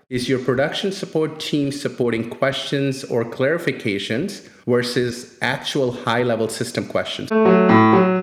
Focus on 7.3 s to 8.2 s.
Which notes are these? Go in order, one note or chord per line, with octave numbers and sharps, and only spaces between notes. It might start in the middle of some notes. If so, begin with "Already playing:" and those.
Already playing: A3
F#3
A2
F#3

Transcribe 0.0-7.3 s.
Is your production support team supporting questions or clarifications versus actual high level system questions?